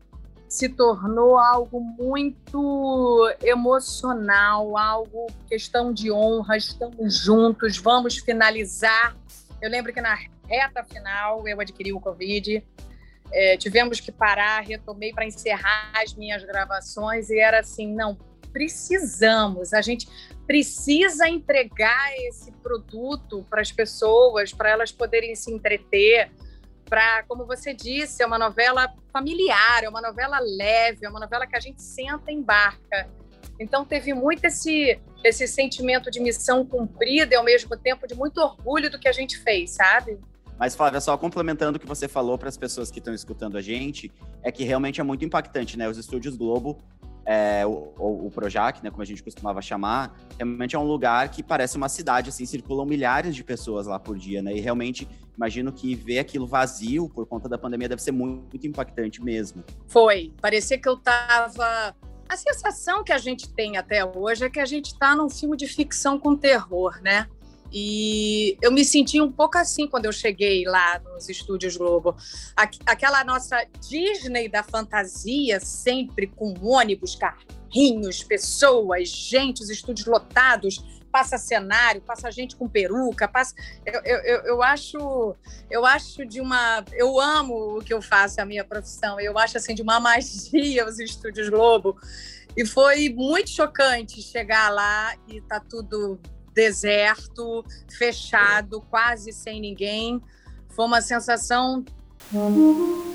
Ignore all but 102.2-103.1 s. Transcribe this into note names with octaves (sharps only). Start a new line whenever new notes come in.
G#3
D#4
F4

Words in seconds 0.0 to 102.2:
se tornou algo muito emocional, algo questão de honra, estamos juntos, vamos finalizar. Eu lembro que na reta final eu adquiri o Covid, é, tivemos que parar, retomei para encerrar as minhas gravações e era assim, não, precisamos, a gente precisa entregar esse produto para as pessoas, para elas poderem se entreter, para, como você disse, é uma novela familiar, é uma novela leve, é uma novela que a gente senta e embarca. Então teve muito esse esse sentimento de missão cumprida e ao mesmo tempo de muito orgulho do que a gente fez, sabe? Mas, Flávia, só complementando o que você falou para as pessoas que estão escutando a gente, é que realmente é muito impactante, né? Os estúdios Globo é, o, o, Projac, né, como a gente costumava chamar, realmente é um lugar que parece uma cidade, assim, circulam milhares de pessoas lá por dia, né? E realmente imagino que ver aquilo vazio por conta da pandemia deve ser muito, impactante mesmo. Foi, parecia que eu tava a sensação que a gente tem até hoje é que a gente está num filme de ficção com terror, né? E eu me senti um pouco assim quando eu cheguei lá nos estúdios Globo. Aquela nossa Disney da fantasia, sempre com ônibus, carrinhos, pessoas, gente, os estúdios lotados, passa cenário, passa gente com peruca, passa. Eu, eu, eu, acho, eu acho de uma. Eu amo o que eu faço, a minha profissão. Eu acho assim de uma magia os estúdios Globo. E foi muito chocante chegar lá e tá tudo deserto, fechado, quase sem ninguém. Foi uma sensação